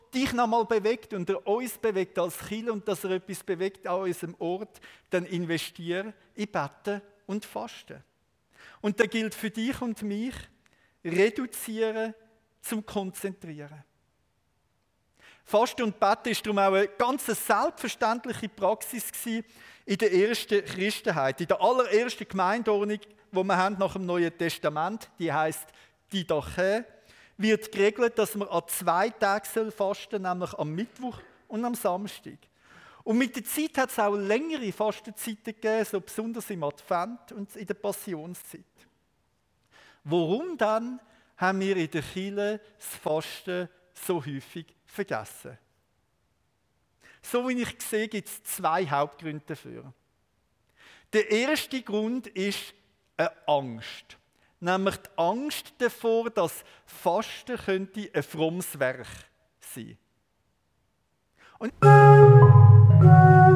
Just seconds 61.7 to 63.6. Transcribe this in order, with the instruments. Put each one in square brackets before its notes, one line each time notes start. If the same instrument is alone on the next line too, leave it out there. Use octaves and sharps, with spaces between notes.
[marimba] C#3 [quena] G#4
[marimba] C#3
B2
G#2
D#3
[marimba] C#3 [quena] F#4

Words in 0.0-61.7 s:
dich nochmal bewegt und er uns bewegt als Kind und dass er etwas bewegt an unserem Ort, dann investiere in Beten und Fasten. Und da gilt für dich und mich, reduzieren zum Konzentrieren. Fasten und Beten ist darum auch eine ganz selbstverständliche Praxis in der ersten Christenheit, in der allerersten Gemeindeordnung, wo wir nach dem Neuen Testament, die heißt Didache wird geregelt, dass man an zwei Tagen fasten soll, nämlich am Mittwoch und am Samstag. Und mit der Zeit hat es auch längere Fastenzeiten gegeben, so besonders im Advent und in der Passionszeit. Warum dann haben wir in der Kirche das Fasten so häufig vergessen? So wie ich sehe, gibt es zwei Hauptgründe dafür. Der erste Grund ist eine Angst nämlich die Angst davor, dass Fasten könnte ein frommes Werk sein. Und